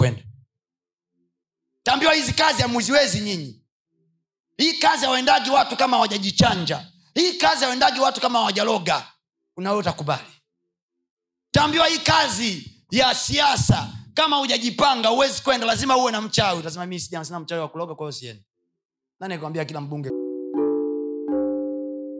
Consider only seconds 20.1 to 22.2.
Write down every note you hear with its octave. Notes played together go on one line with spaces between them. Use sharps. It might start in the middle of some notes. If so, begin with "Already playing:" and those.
Already playing: D4 F#4 B4
D4 F4 A4
D4 G4 C5